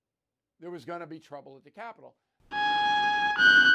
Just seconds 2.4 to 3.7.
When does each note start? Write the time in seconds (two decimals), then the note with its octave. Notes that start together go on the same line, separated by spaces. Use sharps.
2.54 G#5
3.38 F#6 G6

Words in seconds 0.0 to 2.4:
there was going to be trouble at the Capitol.